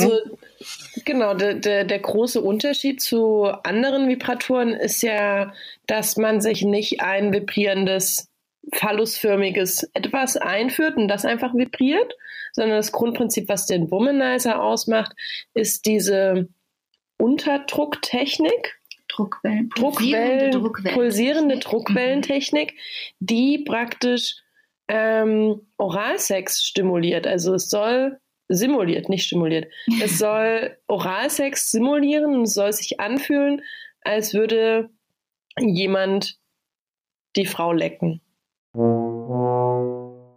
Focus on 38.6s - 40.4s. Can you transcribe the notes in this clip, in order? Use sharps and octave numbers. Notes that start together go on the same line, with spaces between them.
A#2
B2